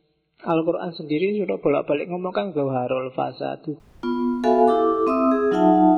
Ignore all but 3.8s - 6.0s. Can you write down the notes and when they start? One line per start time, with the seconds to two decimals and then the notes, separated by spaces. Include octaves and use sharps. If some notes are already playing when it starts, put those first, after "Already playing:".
4.03 B3 F4
4.44 B3 F#4 A4 E5 F5 G#5
4.68 E4 G4 A4 D6
5.07 C4 E5 D#6 E6
5.31 G#4
5.51 F#3 D#4 F4 E5 F#5 A5